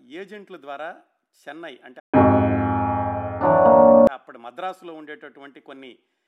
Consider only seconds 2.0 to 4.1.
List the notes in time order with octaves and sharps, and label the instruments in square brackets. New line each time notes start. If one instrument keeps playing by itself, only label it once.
[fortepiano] F2 G#2 F#4
[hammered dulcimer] E3 F#3 D4
A#3